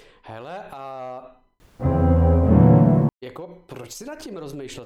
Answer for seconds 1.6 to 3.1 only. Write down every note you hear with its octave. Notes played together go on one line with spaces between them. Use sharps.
E2 C#3 C4
A#2 D3 E3 F#3 A3 A#3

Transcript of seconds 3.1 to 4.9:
jako, proč jsi nad tím rozmýšlel?